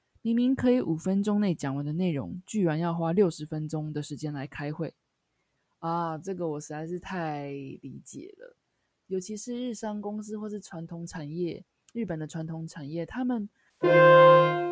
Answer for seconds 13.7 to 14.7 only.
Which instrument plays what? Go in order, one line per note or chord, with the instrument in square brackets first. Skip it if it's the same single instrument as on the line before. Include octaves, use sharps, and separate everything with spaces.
[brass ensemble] D#3 C5 [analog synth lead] F4